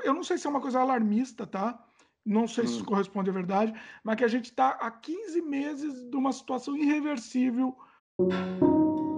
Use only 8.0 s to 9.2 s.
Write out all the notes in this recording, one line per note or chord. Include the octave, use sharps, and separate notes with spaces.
F#3
D#4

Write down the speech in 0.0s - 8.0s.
eu não sei se é uma coisa alarmista, tá? Não sei hum. se isso corresponde à verdade, mas que a gente está há 15 meses de uma situação irreversível